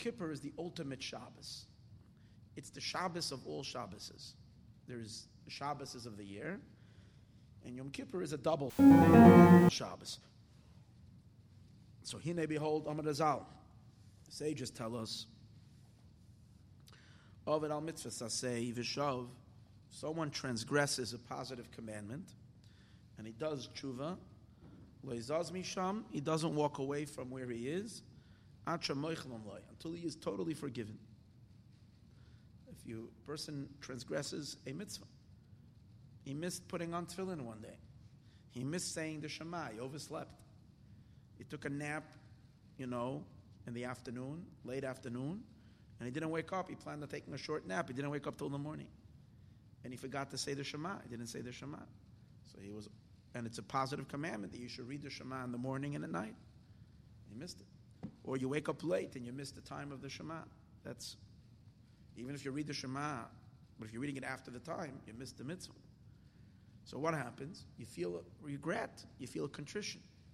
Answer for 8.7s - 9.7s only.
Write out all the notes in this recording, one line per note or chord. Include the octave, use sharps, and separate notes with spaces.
C#4
E3
E3
A#3
F3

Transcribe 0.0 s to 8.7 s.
Kippur is the ultimate Shabbos. It's the Shabbos of all Shabbases. There's the Shabbases of the year, and Yom Kippur is a double